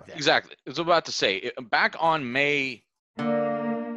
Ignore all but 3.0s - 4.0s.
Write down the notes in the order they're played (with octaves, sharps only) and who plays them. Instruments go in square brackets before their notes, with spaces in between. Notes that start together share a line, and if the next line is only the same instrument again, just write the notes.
[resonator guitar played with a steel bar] D3 [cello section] A#3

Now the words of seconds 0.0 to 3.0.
then. Exactly. I was about to say back on May,